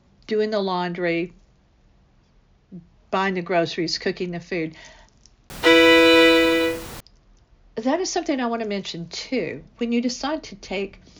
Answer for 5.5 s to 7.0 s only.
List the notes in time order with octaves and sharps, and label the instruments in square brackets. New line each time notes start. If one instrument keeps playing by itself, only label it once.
[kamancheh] E4 B4